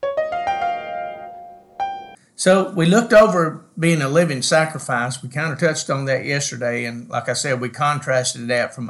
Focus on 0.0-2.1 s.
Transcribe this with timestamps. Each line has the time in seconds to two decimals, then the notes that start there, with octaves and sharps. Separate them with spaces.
0.03 C#5
0.17 D#5
0.32 F5
0.47 G5
0.61 F5
1.80 G5